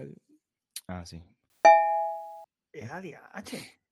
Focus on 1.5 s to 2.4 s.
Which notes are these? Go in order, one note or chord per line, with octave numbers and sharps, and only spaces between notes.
E5 G#5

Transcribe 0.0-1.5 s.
Él... Ah, sí.